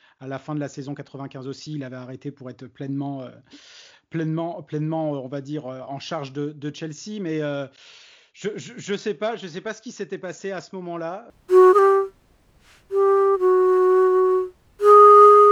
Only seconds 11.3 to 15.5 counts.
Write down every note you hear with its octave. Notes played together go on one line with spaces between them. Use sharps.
F#4
G#4
G4
G4
F#4
G#4